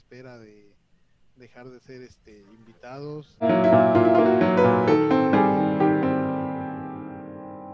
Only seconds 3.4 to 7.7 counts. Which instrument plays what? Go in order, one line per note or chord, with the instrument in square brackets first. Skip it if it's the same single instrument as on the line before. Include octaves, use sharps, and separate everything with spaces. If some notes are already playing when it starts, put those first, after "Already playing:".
Already playing: [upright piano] A#2 A#3 E4
F#3
E4
A#2
A#2 F4
E4
F4
A#3
F#4
F#3
B4
A#2
D#3 A4
C4
G3 G#4
D#3
D#3 G4
C4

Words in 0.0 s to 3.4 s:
espera de dejar de ser este invitados,